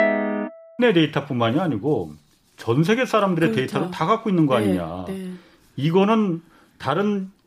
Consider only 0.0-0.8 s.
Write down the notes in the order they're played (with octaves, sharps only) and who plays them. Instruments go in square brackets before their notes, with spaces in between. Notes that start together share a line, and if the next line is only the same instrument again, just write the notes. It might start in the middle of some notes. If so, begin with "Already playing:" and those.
Already playing: [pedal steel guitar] G#3 B3 D#4 G4 [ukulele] E5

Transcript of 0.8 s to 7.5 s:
내 데이터뿐만이 아니고 전 세계 사람들의 그렇죠. 데이터를 다 갖고 있는 거 네, 아니냐. 네, 네. 이거는 다른